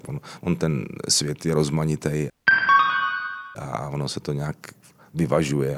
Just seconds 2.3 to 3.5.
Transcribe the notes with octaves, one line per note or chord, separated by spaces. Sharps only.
G6
G6
C#6
D#6
F#6